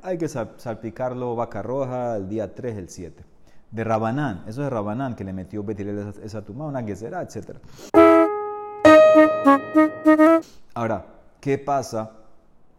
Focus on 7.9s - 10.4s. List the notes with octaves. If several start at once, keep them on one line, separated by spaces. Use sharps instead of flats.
E4 G#4
D#4 D#5
D#4
C#4
D#4
D#4
D#4
E4